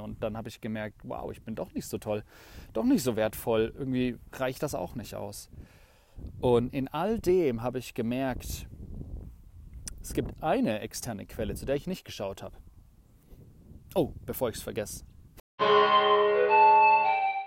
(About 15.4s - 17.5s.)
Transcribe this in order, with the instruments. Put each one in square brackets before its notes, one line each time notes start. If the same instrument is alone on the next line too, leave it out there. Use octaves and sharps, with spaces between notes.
[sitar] A2 C#3 G#3 [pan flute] C6
[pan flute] B4
A5
G5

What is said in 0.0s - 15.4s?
Und dann habe ich gemerkt, wow, ich bin doch nicht so toll, doch nicht so wertvoll. Irgendwie reicht das auch nicht aus. Und in all dem habe ich gemerkt, es gibt eine externe Quelle, zu der ich nicht geschaut habe. Oh, bevor ich es vergesse.